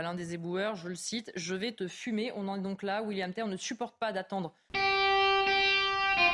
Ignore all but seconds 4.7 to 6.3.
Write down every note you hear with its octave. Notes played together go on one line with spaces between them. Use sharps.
G4
G4
F4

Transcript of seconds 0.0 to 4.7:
l'un des éboueurs, je le cite, je vais te fumer. On en est donc là. William Terre ne supporte pas d'attendre